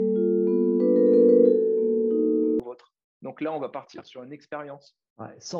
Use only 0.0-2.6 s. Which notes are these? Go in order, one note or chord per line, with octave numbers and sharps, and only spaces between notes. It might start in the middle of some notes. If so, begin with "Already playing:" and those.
Already playing: G3 A#3 A4
F4
B3
D4 B4
A#4
A4
B3 A#4
B4
F#4 A4
A#3
D#4
A#3